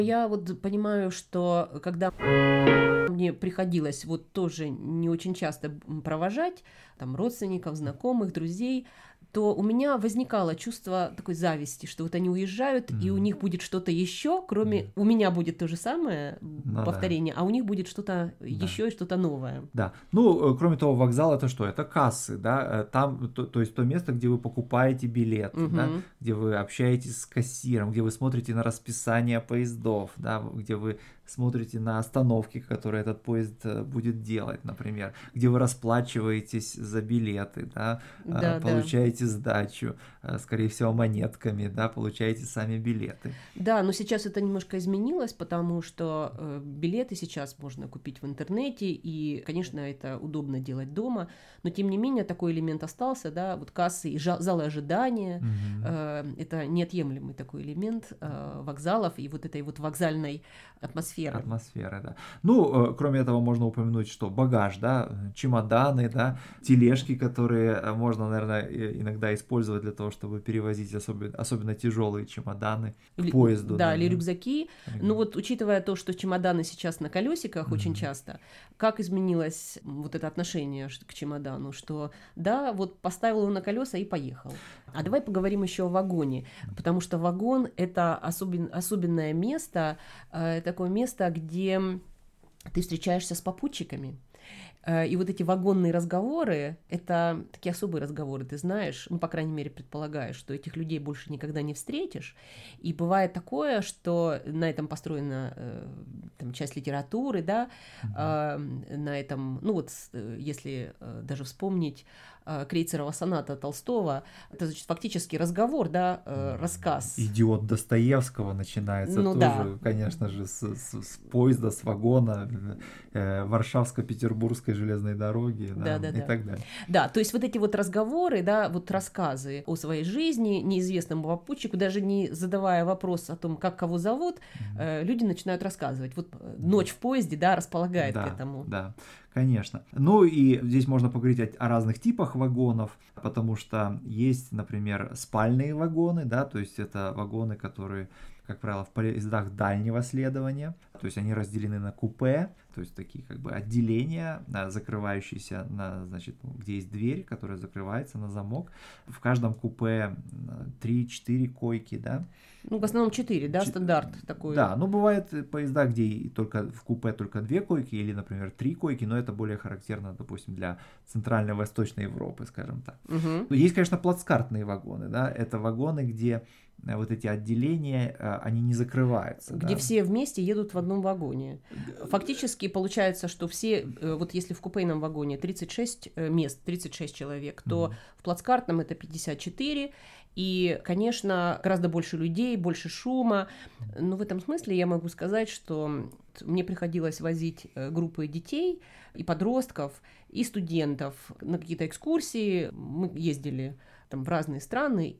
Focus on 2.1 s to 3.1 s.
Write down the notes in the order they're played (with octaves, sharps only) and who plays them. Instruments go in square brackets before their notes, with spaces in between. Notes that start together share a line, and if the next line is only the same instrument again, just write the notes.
[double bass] C#3 [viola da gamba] G#4 B4
[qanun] A#4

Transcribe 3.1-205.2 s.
мне приходилось вот тоже не очень часто провожать, там, родственников, знакомых, друзей, то у меня возникало чувство такой зависти, что вот они уезжают, mm. и у них будет что-то еще, кроме mm. у меня будет то же самое ну, повторение, да. а у них будет что-то да. еще и что-то новое. Да. Ну, э, кроме того, вокзал это что? Это кассы, да, э, там, то, то есть то место, где вы покупаете билет, mm-hmm. да, где вы общаетесь с кассиром, где вы смотрите на расписание поездов, да, где вы смотрите на остановки, которые этот поезд э, будет делать, например, где вы расплачиваетесь за билеты, да, да получаете да. сдачу, скорее всего, монетками, да, получаете сами билеты. Да, но сейчас это немножко изменилось, потому что э, билеты сейчас можно купить в интернете, и, конечно, это удобно делать дома, но тем не менее такой элемент остался, да, вот кассы и залы ожидания, угу. э, это неотъемлемый такой элемент э, вокзалов и вот этой вот вокзальной атмосферы. Атмосфера, да. Ну, э, кроме этого, можно упомянуть, что багаж, да, чемоданы, да, тележки, которые э, можно, наверное, иногда использовать для того, чтобы перевозить особенно, особенно тяжелые чемоданы или, к поезду. Да, да, или рюкзаки. Рюкзак. Ну вот, учитывая то, что чемоданы сейчас на колесиках mm-hmm. очень часто, как изменилось вот это отношение к чемодану, что да, вот поставил его на колеса и поехал. А давай поговорим еще о вагоне, потому что вагон это особен, особенное место, э, такое место, где ты встречаешься с попутчиками. Э, и вот эти вагонные разговоры, это такие особые разговоры, ты знаешь, ну, по крайней мере, предполагаешь, что этих людей больше никогда не встретишь. И бывает такое, что на этом построена э, там, часть литературы, да, mm-hmm. на этом, ну вот, если даже вспомнить Крейцерова соната Толстого, это, значит, фактически разговор, да, рассказ. Идиот Достоевского начинается ну, тоже, да. конечно же, с, с, с поезда, с вагона, э, Варшавско-Петербургской железной дороги да, да, да, и да. так далее. Да, то есть вот эти вот разговоры, да, вот рассказы о своей жизни неизвестному попутчику, даже не задавая вопрос о том, как кого зовут, mm-hmm. люди начинают рассказывать. Вот э, ночь в поезде, да, располагает да, к этому. Да, конечно. Ну и здесь можно поговорить о, о разных типах вагонов, потому что есть, например, спальные вагоны, да, то есть это вагоны, которые как правило, в поездах дальнего следования, то есть они разделены на купе, то есть такие как бы отделения, закрывающиеся на, значит, где есть дверь, которая закрывается на замок. В каждом купе 3-4 койки, да. Ну, в основном 4, да, Ч... стандарт такой. Да, ну бывает поезда, где только в купе только 2 койки или, например, 3 койки, но это более характерно, допустим, для Центральной Восточной Европы, скажем так. Угу. Есть, конечно, плацкартные вагоны, да, это вагоны, где вот эти отделения, э, они не закрываются. Где да? все вместе едут в одном вагоне. Фактически получается, что все, э, вот если в купейном вагоне 36 мест, 36 человек, то mm в плацкартном это 54, и, конечно, гораздо больше людей, больше шума. Но в этом смысле я могу сказать, что мне приходилось возить группы детей и подростков, и студентов на какие-то экскурсии. Мы ездили там в разные страны,